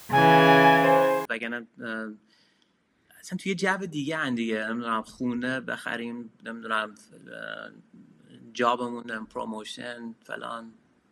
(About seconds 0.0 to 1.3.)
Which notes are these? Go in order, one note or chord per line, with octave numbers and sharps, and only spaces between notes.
C#3 E3 G#5
C5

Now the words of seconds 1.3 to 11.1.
وگرنه اصلا توی جو دیگه هن دیگه. نمی‌دونم خونه بخریم نمی‌دونم جابمون promotion فلان.